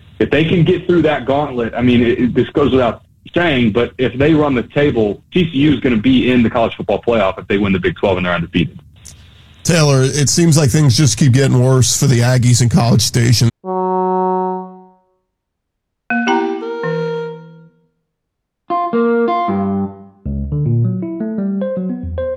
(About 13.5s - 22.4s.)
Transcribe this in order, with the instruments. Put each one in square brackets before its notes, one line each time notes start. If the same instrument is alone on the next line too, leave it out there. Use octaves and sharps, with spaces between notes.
[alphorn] F#3
[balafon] A#3
[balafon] B3 E4 A#5 [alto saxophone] G4
[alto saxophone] A#4
[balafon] E3
[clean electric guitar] F4
A#3
F4
G2
[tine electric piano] C#2
D3
A#2
F#3
E4
A3
G3
C5
F#3
B3
E2
C5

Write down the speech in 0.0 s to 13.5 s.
If they can get through that gauntlet, I mean, it, this goes without saying, but if they run the table, TCU is going to be in the college football playoff if they win the Big 12 and they're undefeated. Taylor, it seems like things just keep getting worse for the Aggies in College Station.